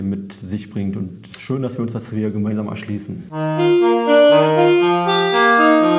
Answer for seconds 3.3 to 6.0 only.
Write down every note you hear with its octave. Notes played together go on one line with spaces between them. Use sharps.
D#3
F4
A#3
D4
D#3
F4
F3
G4
A#3
D#4
F3